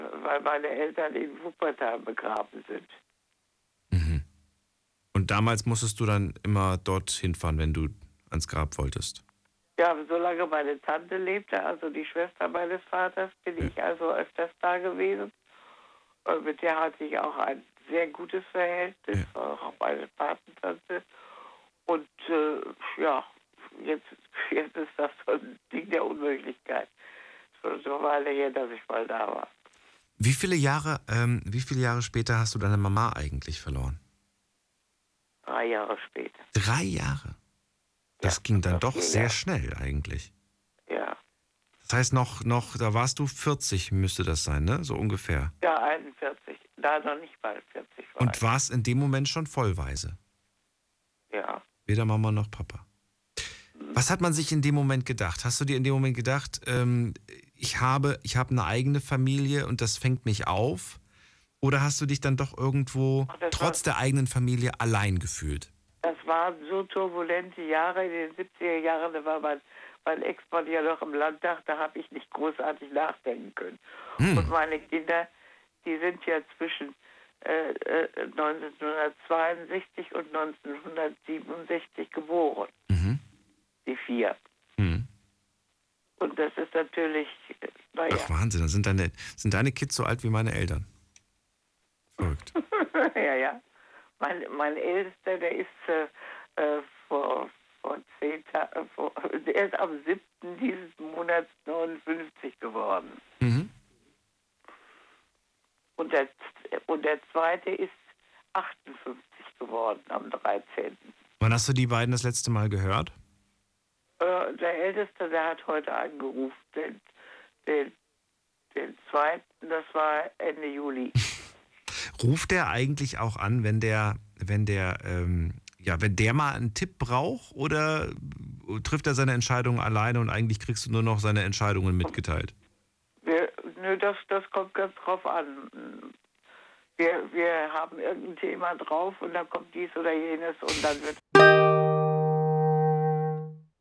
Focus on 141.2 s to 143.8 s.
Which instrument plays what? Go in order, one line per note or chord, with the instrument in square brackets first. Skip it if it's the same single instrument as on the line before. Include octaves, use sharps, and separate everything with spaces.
[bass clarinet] D#3 [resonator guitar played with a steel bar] G4 D#5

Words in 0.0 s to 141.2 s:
weil meine Eltern in Wuppertal begraben sind. Und damals musstest du dann immer dorthin fahren, wenn du ans Grab wolltest. Ja, solange meine Tante lebte, also die Schwester meines Vaters, bin ich also öfters da gewesen. Und mit der hatte ich auch ein sehr gutes Verhältnis, auch meine Patentante. Und äh, ja, jetzt, jetzt ist das so ein Ding der Unmöglichkeit. So Weile her, dass ich mal da war. Wie viele Jahre, ähm, wie viele Jahre später hast du deine Mama eigentlich verloren? Drei Jahre später. Drei Jahre. Das ging dann doch sehr Jahre. schnell eigentlich. Ja. Das heißt noch, noch, da warst du 40, müsste das sein, ne? So ungefähr. Ja, 41. Da noch nicht mal 40 war. Und warst in dem Moment schon vollweise. Ja. Weder Mama noch Papa. Was hat man sich in dem Moment gedacht? Hast du dir in dem Moment gedacht, ähm, ich habe, ich habe eine eigene Familie und das fängt mich auf? Oder hast du dich dann doch irgendwo trotz der eigenen Familie allein gefühlt? Das waren so turbulente Jahre in den 70er Jahren. Da war mein, mein Ex-Mann ja noch im Landtag. Da habe ich nicht großartig nachdenken können. Hm. Und meine Kinder, die sind ja zwischen äh, äh, 1962 und 1967 geboren. Die vier. Mhm. Und das ist natürlich, äh, naja, Ach Wahnsinn, dann sind deine, sind deine Kids so alt wie meine Eltern. Verrückt. ja, ja. Mein, mein Ältester, der ist äh, äh, vor, vor zehn Tagen, vor, der ist am 7. dieses Monats 59 geworden. Mhm. Und der, und der zweite ist 58 geworden am 13. Wann hast du die beiden das letzte Mal gehört? Äh, der Älteste, der hat heute angerufen. Den, den, den zweiten, das war Ende Juli. Ruft der eigentlich auch an, wenn der, wenn der ähm, ja, wenn der mal einen Tipp braucht oder trifft er seine Entscheidungen alleine und eigentlich kriegst du nur noch seine Entscheidungen mitgeteilt? Wir, nö, das, das kommt ganz drauf an. Wir, wir haben irgendein Thema drauf und dann kommt dies oder jenes und dann wird